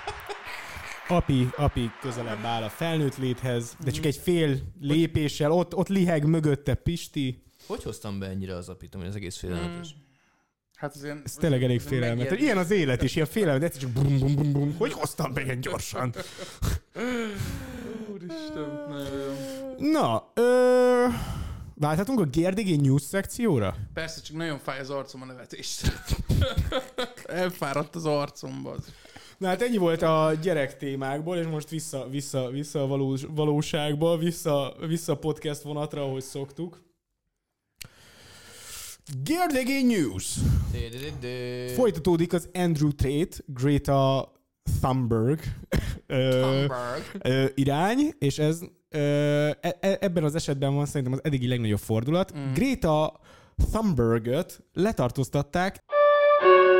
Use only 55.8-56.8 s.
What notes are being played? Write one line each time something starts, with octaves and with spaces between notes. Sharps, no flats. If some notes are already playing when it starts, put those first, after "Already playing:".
D5
F#4 C#5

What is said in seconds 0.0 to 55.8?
Api, Api közelebb áll a felnőtt léthez, de csak egy fél lépéssel, ott, ott liheg mögötte Pisti. Hogy hoztam be ennyire az apit, ami az egész félelmetes? Hát az ilyen... Ez tényleg elég félelmetes. Ilyen az élet is, ilyen félelmetes, csak bum, bum, bum, bum. Hogy hoztam be ilyen gyorsan? Úristen, nagyon. Na, ö... Válthatunk a GRDG News szekcióra? Persze, csak nagyon fáj az arcom a nevetést. Elfáradt az arcomba. az. Na hát ennyi volt a gyerek témákból, és most vissza, vissza, vissza a valós, valóságba, vissza, vissza a podcast vonatra, ahogy szoktuk. GRDG News! Folyt. Folytatódik az Andrew Tate, Greta Thunberg, ö, irány, és ez ö, e- e- ebben az esetben van szerintem az eddigi legnagyobb fordulat. Mm. Greta Thunbergöt letartóztatták